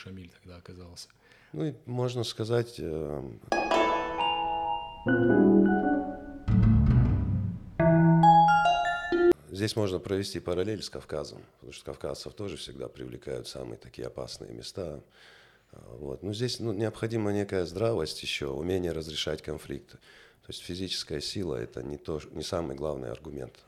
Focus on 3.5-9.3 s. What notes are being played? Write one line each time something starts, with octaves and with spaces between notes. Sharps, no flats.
G#5
E3 A4
G#5 A#5 F7
A#2 B3 C4 F4 F#6
G3 G#3 D4 E4 F#4 G#4
F#5 F#6
C#4 D4
A2 F#3
C#2 A3
C2 B2
G2 F3
E3
G#5
F6
F5
A6
F4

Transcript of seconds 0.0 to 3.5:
Шамиль тогда оказался. Ну, и можно сказать, э,